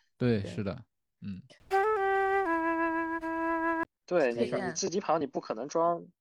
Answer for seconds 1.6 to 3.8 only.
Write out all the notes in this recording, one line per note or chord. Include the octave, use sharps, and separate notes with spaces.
G4
A4
G4
E4
E4